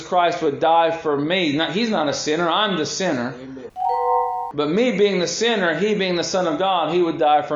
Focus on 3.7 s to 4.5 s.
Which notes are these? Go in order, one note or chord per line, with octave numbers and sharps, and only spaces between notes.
B4 F#5 G5 A#5 C6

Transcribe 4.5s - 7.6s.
But me being the sinner, he being the Son of God, he would die for